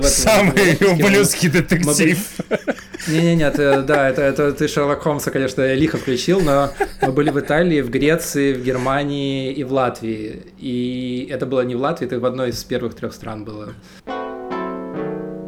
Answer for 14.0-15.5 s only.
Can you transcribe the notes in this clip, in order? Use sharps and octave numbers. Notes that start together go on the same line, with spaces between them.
A3 C4 F#4 B4
F#3 C4 E4 A4
D#3 F#3 A3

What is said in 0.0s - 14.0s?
Самый ублюдский детектив. Не-не-нет, да, это, это ты Шерлок Холмса, конечно, лихо включил, но мы были в Италии, в Греции, в Германии и в Латвии. И это было не в Латвии, это в одной из первых трех стран было.